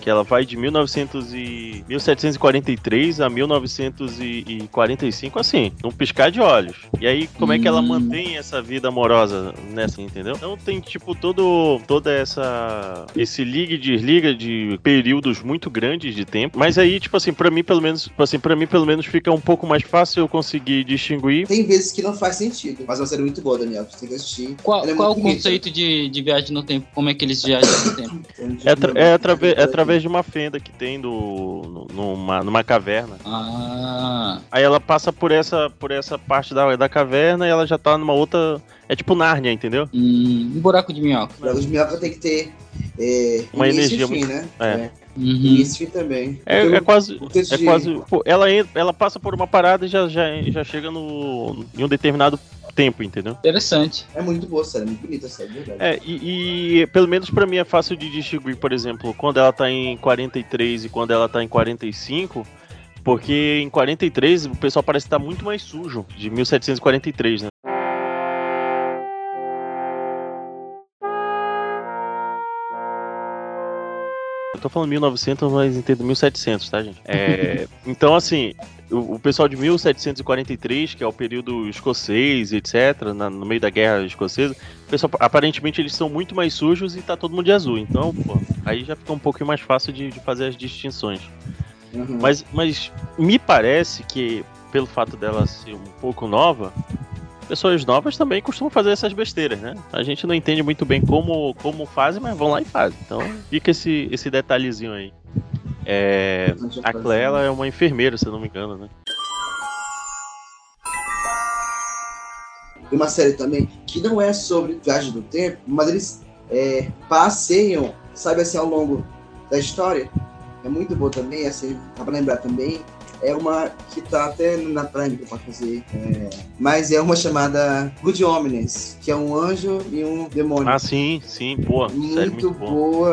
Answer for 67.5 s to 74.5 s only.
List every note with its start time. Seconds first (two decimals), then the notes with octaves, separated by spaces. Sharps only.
67.66 C3 F3 G3
68.09 F4
68.50 G4
69.35 C3 F3
71.02 A#2 F3 G#4
71.87 A#4
72.71 A#2 F3
73.55 C5